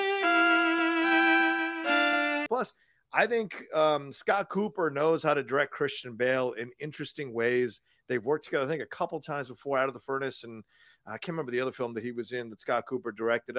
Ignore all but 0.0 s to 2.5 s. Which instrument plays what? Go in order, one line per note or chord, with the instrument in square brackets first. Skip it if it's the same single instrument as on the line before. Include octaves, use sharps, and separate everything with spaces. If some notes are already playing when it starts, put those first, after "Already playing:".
Already playing: [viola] G4
[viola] E4 [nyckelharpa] F5
[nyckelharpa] G5
[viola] D4 [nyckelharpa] F5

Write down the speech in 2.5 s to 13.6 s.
Plus, I think um, Scott Cooper knows how to direct Christian Bale in interesting ways. They've worked together, I think, a couple times before out of the furnace. And I can't remember the other film that he was in that Scott Cooper directed.